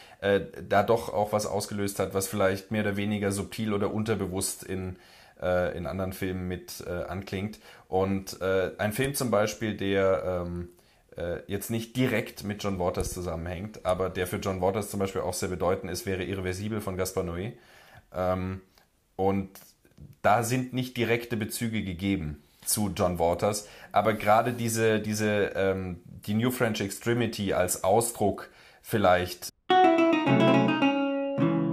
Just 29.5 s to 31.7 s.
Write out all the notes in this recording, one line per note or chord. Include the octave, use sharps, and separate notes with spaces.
F#4
E4
E4
D#4
C#2 C3 F#3 A3 C#4
E4
C4
C#4
D#4
C#4
C#2 C#3 E3